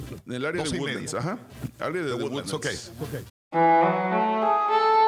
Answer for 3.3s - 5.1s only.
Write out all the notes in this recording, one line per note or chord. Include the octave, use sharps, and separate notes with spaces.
E3
F#3
A3
G#4
A4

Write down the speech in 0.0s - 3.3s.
En el área 12 de Woodlands, media. ajá. Área de, De The Woodlands, Woodlands.